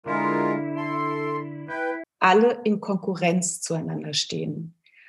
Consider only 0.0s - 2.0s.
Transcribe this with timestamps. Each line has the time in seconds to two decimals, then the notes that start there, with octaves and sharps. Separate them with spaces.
0.06 D3 G#3 E4 F4 A#4
0.77 A4 C6
1.68 E4 B4 G5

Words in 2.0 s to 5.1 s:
alle in Konkurrenz zueinander stehen.